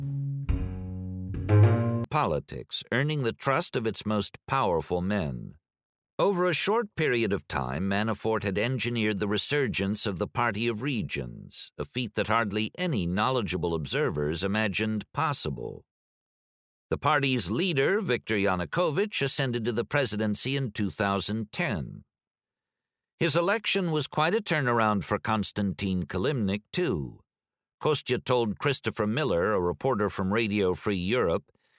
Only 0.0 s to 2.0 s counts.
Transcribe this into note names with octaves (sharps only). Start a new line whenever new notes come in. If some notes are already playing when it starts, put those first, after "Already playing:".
Already playing: C#3
F#2
F#2
G#2
A#2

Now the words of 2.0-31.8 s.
politics, earning the trust of its most powerful men. Over a short period of time, Manafort had engineered the resurgence of the Party of Regions, a feat that hardly any knowledgeable observers imagined possible. The party's leader, Viktor Yanukovych, ascended to the presidency in 2010. His election was quite a turnaround for Konstantin Kilimnik, too. Kostya told Christopher Miller, a reporter from Radio Free Europe,